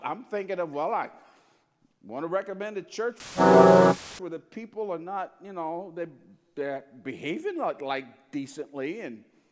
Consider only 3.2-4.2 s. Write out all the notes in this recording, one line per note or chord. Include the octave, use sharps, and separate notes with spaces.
F#2 C3 E3 F#3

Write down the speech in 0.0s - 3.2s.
I'm thinking of, well, I want to recommend a church